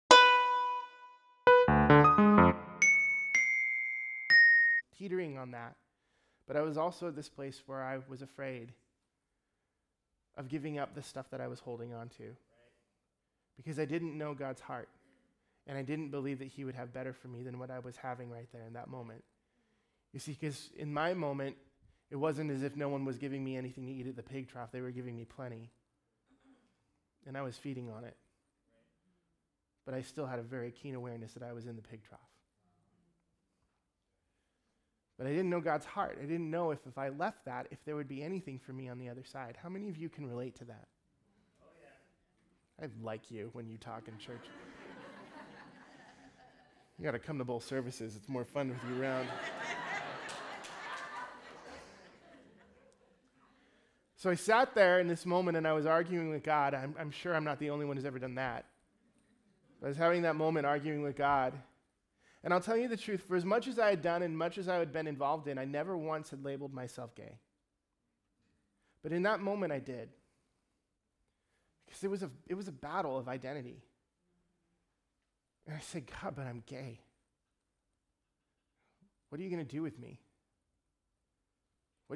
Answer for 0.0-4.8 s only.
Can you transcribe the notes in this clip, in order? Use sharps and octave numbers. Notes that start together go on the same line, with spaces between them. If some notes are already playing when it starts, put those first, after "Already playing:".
B4
B4
D2
D3
D#6
G#3
F2
C#7
C7
A#6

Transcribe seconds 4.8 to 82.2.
teetering on that. But I was also at this place where I was afraid of giving up the stuff that I was holding on to. Because I didn't know God's heart. And I didn't believe that He would have better for me than what I was having right there in that moment. You see, because in my moment, it wasn't as if no one was giving me anything to eat at the pig trough. They were giving me plenty. And I was feeding on it. But I still had a very keen awareness that I was in the pig trough. But I didn't know God's heart. I didn't know if, if I left that, if there would be anything for me on the other side. How many of you can relate to that? Oh, yeah. I like you when you talk in church. you got to come to both services. It's more fun with you around. So I sat there in this moment and I was arguing with God. I'm, I'm, sure I'm not the only one who's ever done that. I was having that moment arguing with God. And I'll tell you the truth for as much as I had done and much as I had been involved in, I never once had labeled myself gay. But in that moment, I did. Because it was a, it was a battle of identity. And I said, God, but I'm gay. What are you going to do with me? What